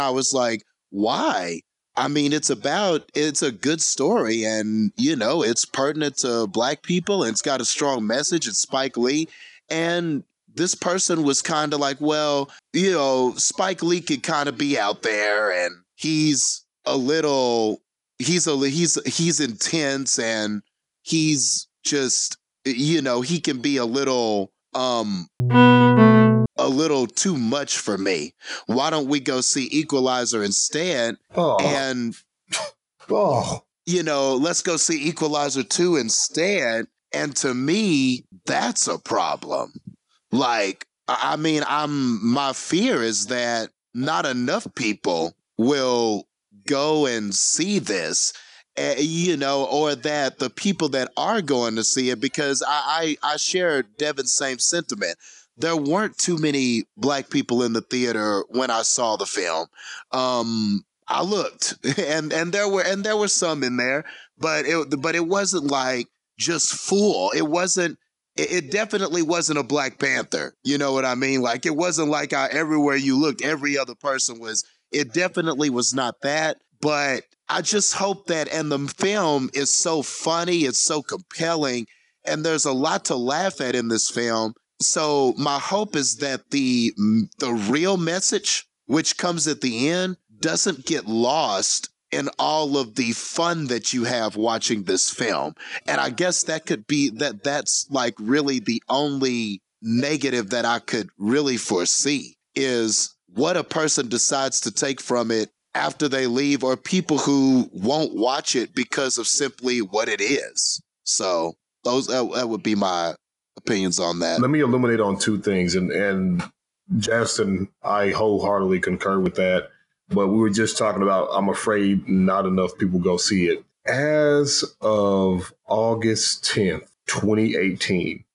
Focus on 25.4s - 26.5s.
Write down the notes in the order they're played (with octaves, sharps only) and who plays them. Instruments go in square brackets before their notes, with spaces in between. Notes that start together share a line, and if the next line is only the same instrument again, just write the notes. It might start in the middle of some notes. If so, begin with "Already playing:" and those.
Already playing: [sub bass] B2
[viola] B3
A3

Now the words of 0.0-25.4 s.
i was like why i mean it's about it's a good story and you know it's pertinent to black people and it's got a strong message it's spike lee and this person was kind of like well you know spike lee could kind of be out there and he's a little he's a he's he's intense and he's just you know he can be a little um